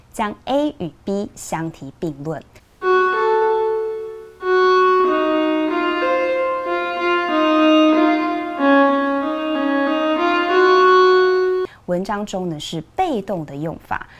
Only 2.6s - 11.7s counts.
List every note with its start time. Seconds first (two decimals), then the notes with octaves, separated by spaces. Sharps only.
2.83 F#4
3.15 A4
4.43 F#4
5.07 D#4
5.70 F4
6.02 C5
6.66 F4
6.98 F4
7.31 D#4
7.95 F4
8.59 C#4
8.91 C#4
9.23 D#4
9.55 C#4
9.87 D#4
10.18 F4
10.51 F#4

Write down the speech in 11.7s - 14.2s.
文章中呢是被动的用法。